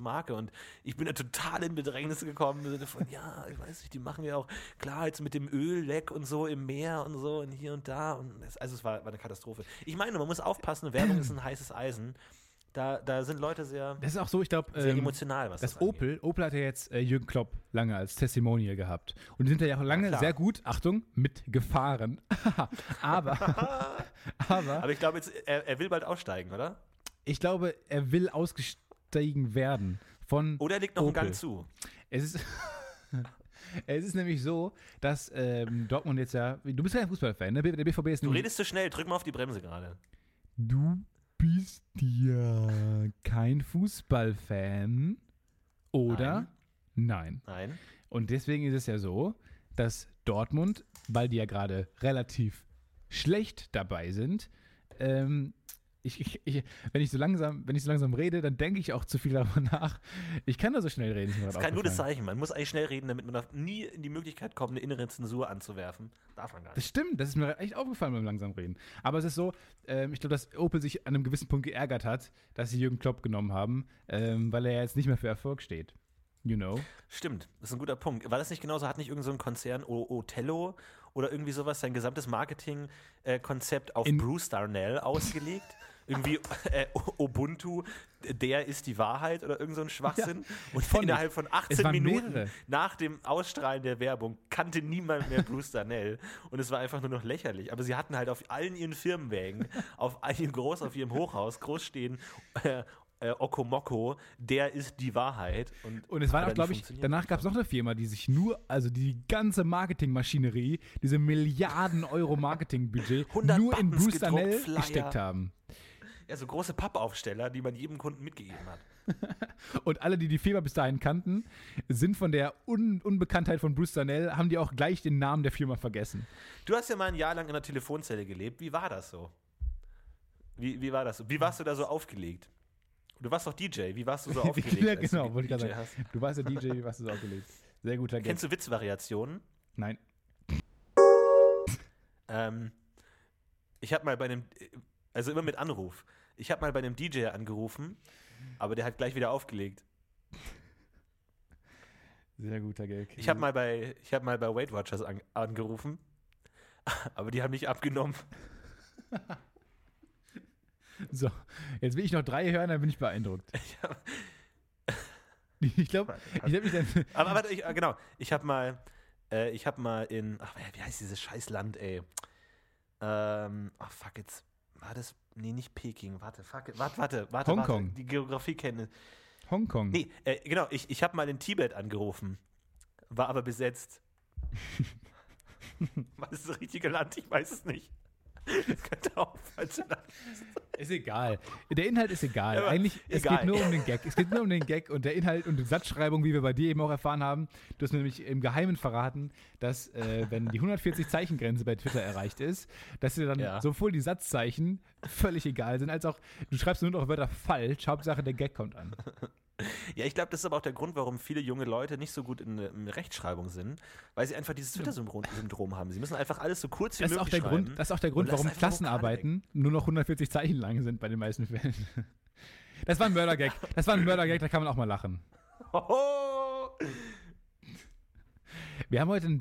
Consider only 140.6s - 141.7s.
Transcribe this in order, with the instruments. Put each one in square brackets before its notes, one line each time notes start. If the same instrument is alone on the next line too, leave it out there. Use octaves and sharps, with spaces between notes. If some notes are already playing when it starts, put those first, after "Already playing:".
[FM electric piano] G4 A#4 C#5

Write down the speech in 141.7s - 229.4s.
Ähm, ich habe mal bei einem, also immer mit Anruf. Ich habe mal bei einem DJ angerufen, aber der hat gleich wieder aufgelegt. Sehr guter Gag. Ich habe mal bei, ich habe mal bei Weight Watchers an, angerufen, aber die haben nicht abgenommen. So, jetzt will ich noch drei hören, dann bin ich beeindruckt. Ich hab, Ich glaube, ich habe mich dann. aber warte, ich, äh, genau, ich habe mal, äh, ich habe mal in, ach, wie heißt dieses scheiß Land, ey? Ähm, ach fuck jetzt, war das, nee, nicht Peking, warte, fuck, it, warte, warte, warte, Hongkong. warte, die Geografie kennen. Hongkong. Nee, äh, genau, ich, ich habe mal in Tibet angerufen, war aber besetzt. war das das richtige Land? Ich weiß es nicht. Das könnte auch falsch sein. Ist egal. Der Inhalt ist egal. Ja, Eigentlich, es egal. geht nur um den Gag. Es geht nur um den Gag und der Inhalt und die Satzschreibung, wie wir bei dir eben auch erfahren haben. Du hast mir nämlich im Geheimen verraten, dass, äh, wenn die 140-Zeichen-Grenze bei Twitter erreicht ist, dass dir dann Ja. sowohl die Satzzeichen völlig egal sind, als auch du schreibst nur noch Wörter falsch. Hauptsache, der Gag kommt an. Ja, ich glaube, das ist aber auch der Grund, warum viele junge Leute nicht so gut in, in Rechtschreibung sind, weil sie einfach dieses Twitter-Syndrom Syndrom haben. Sie müssen einfach alles so kurz wie Das ist, auch möglich der schreiben. Grund, das ist auch der Grund, warum Klassenarbeiten nur noch 140 Zeichen lang sind bei den meisten Fällen. Das war ein Mördergag. Das war ein Mördergag, da kann man auch mal lachen. Hoho! Wir haben heute ein